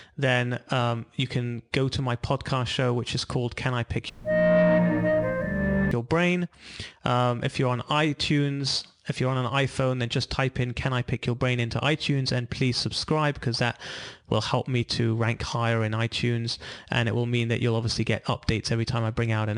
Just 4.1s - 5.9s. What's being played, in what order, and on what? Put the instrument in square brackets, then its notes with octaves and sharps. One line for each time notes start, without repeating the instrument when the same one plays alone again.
[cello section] A#2 F3 A#3 D#4 [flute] D#5
[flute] D5
D#5
C5
[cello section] D2 D3 G3 [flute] D5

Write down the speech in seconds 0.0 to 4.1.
then um, you can go to my podcast show, which is called "Can I Pick